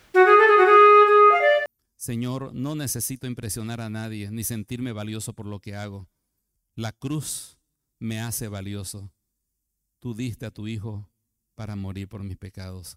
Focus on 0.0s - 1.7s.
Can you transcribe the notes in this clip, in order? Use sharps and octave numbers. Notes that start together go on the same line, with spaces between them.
F#4
G#4
A4
G#4
F#4
G#4
G#4
F5
D5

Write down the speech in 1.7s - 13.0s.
Señor, no necesito impresionar a nadie ni sentirme valioso por lo que hago. La cruz me hace valioso. Tú diste a tu Hijo para morir por mis pecados.